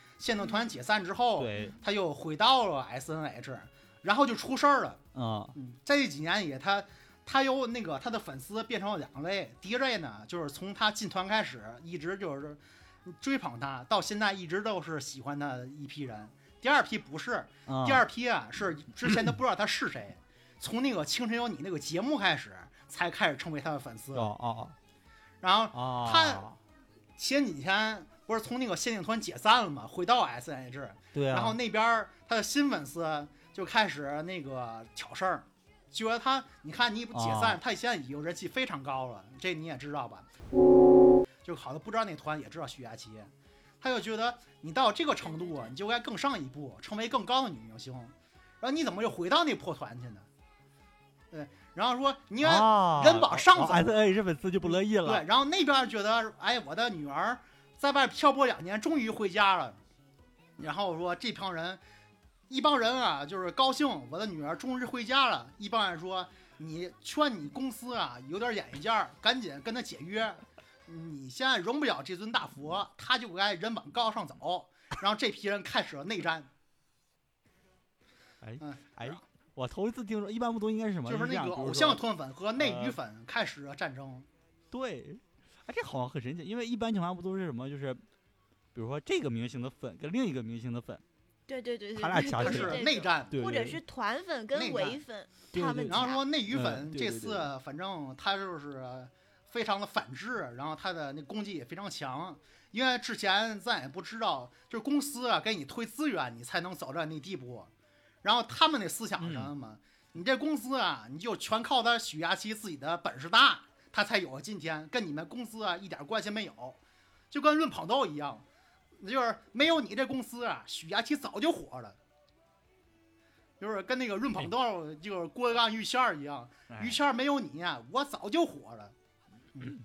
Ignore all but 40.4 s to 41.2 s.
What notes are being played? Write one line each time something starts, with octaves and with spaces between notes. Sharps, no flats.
D3 C4 C#4 F#4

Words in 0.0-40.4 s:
限定团解散之后，对，他又回到了 S N H，然后就出事儿了。啊嗯，在这几年里，他他由那个他的粉丝变成了两类，第一类呢，就是从他进团开始，一直就是追捧他，到现在一直都是喜欢他的一批人。第二批不是，啊！第二批啊是之前都不知道他是谁，从那个《青春有你》那个节目开始，才开始成为他的粉丝。哦哦然后哦，他前几天不是从那个限定团解散了嘛？回到 S N H，对啊，然后那边他的新粉丝就开始那个挑事儿，觉得他，你看你不解散，哦他现在已经人气非常高了，这你也知道吧？